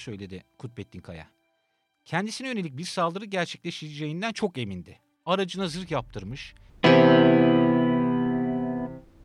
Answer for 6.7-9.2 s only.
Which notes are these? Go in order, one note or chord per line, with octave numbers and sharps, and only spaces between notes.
C3 E3 B3 E4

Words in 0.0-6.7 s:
söyledi Kutbettin Kaya. Kendisine yönelik bir saldırı gerçekleşeceğinden çok emindi. Aracına zırh yaptırmış,